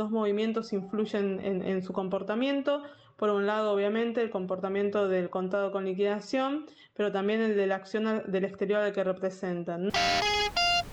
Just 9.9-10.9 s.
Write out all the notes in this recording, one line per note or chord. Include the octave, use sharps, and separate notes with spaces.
G4 F5
G#4
F5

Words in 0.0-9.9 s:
Dos movimientos influyen en, su comportamiento. Por un lado, obviamente, el comportamiento del contado con liquidación, pero también el de la acción del exterior al que representan.